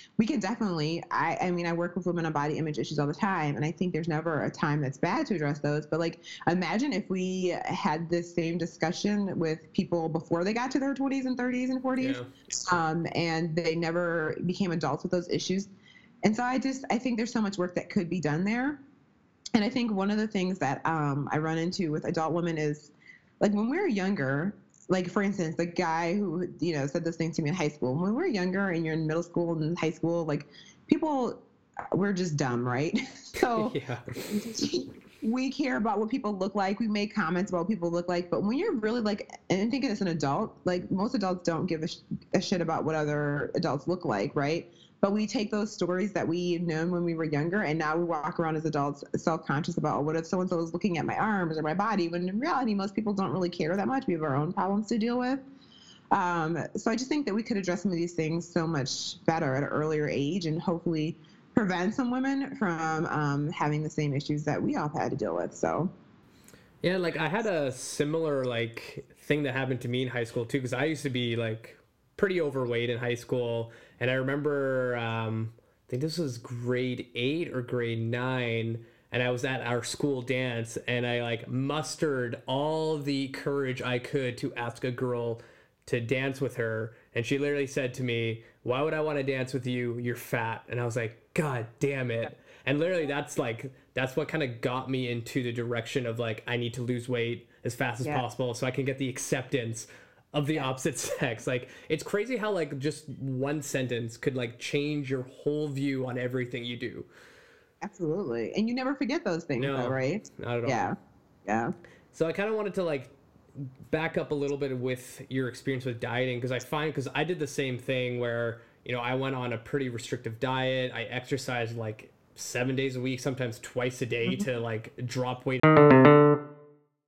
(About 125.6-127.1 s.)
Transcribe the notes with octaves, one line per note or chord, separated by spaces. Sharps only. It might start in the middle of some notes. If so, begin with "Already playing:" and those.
D#3
D3
C3
D3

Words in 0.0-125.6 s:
we can definitely, I, I mean, I work with women on body image issues all the time, and I think there's never a time that's bad to address those. But like, imagine if we had this same discussion with people before they got to their 20s and 30s and 40s, yeah. um, and they never became adults with those issues. And so I just, I think there's so much work that could be done there. And I think one of the things that um, I run into with adult women is like when we were younger, like for instance, the guy who you know said this thing to me in high school. When we were younger and you're in middle school and high school, like people we're just dumb, right? So we care about what people look like. We make comments about what people look like, but when you're really like, and thinking as an adult, like most adults don't give a, sh- a shit about what other adults look like, right? But we take those stories that we known when we were younger, and now we walk around as adults self-conscious about oh, what if so and so looking at my arms or my body? When in reality, most people don't really care that much. We have our own problems to deal with. Um, so I just think that we could address some of these things so much better at an earlier age, and hopefully prevent some women from um, having the same issues that we all had to deal with. So. Yeah, like I had a similar like thing that happened to me in high school too, because I used to be like pretty overweight in high school, and I remember um, I think this was grade eight or grade nine, and I was at our school dance, and I like mustered all the courage I could to ask a girl to dance with her, and she literally said to me, "Why would I want to dance with you? You're fat," and I was like, "God damn it." And literally, that's like that's what kind of got me into the direction of like I need to lose weight as fast as yeah. possible so I can get the acceptance of the opposite sex. Like it's crazy how like just one sentence could like change your whole view on everything you do. Absolutely. And you never forget those things no, though, right? Not at all. Yeah. Yeah. So I kind of wanted to like back up a little bit with your experience with dieting because I find because I did the same thing where you know I went on a pretty restrictive diet. I exercised like seven days a week, sometimes twice a day to like drop weight